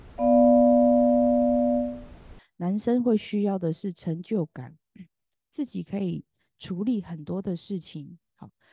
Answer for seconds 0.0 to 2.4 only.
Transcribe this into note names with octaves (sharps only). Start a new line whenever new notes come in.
B3 D5 F5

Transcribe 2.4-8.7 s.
男生会需要的是成就感，自己可以处理很多的事情，好，